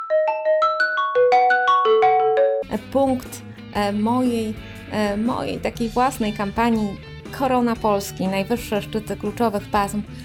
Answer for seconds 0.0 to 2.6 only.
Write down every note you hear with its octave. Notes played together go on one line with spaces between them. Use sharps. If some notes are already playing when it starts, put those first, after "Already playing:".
Already playing: E6
D#5
A5
D#5
E6
F#6
C#6
B4
F#5
F#6
C#6
A4
F#5
A4
C#5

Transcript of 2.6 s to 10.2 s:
punkt e, mojej, e, mojej takiej własnej kampanii Korona Polski, najwyższe szczyty kluczowych pasm